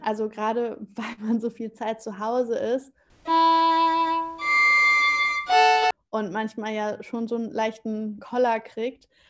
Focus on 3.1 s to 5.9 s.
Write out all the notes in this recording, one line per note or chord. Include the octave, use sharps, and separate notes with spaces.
E4
D6 C7
A4 F#5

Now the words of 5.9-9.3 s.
und manchmal ja schon so einen leichten Koller kriegt,